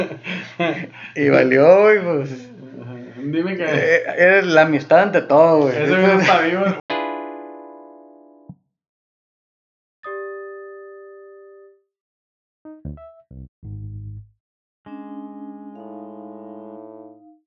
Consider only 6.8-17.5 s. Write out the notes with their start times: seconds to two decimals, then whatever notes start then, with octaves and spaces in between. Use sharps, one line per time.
6.90 D4 E4 F4 G#4 B4
10.03 G4 D5 D#6 A6
12.65 D#4
12.85 D2
12.97 E5
13.31 C2
13.63 G#1 G#2
14.86 G#3 C#4 D4
15.75 A2 D#4 F5